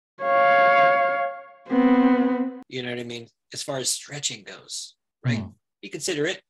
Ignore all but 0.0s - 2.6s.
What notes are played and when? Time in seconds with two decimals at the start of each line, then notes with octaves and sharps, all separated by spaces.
0.23 C#5 F5
1.69 B3 C4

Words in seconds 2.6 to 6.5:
You know what I mean? As far as stretching goes, right? Mm. Be considerate.